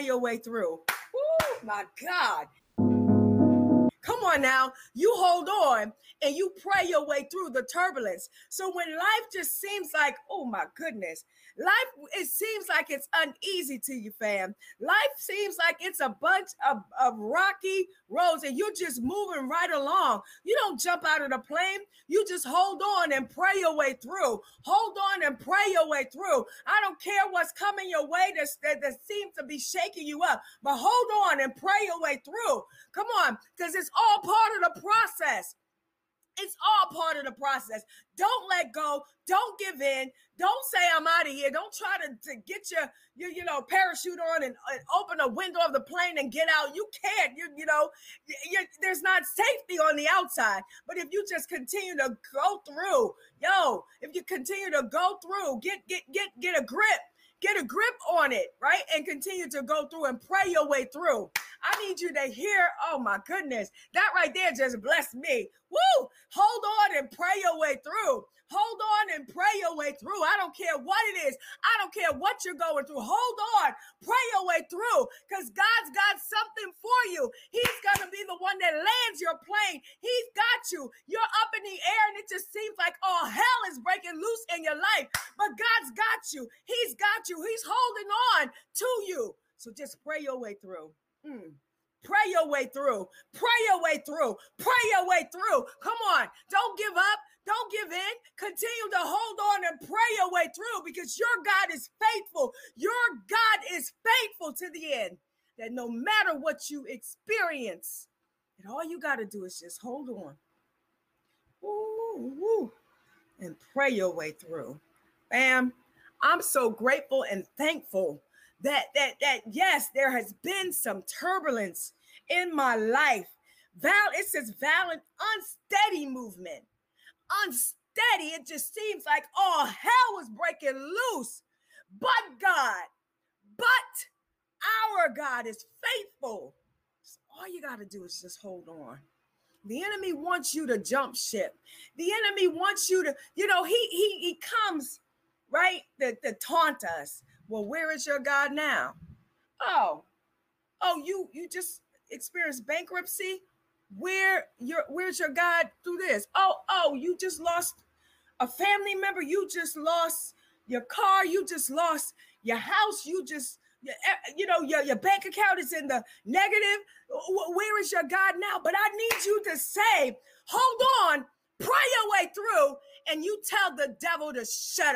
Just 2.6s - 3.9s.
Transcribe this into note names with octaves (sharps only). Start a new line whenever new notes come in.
G#2 F3 B3
G#2 F3 B3
C#3 F3 B3 D#4
C#3 F3 B3 D#4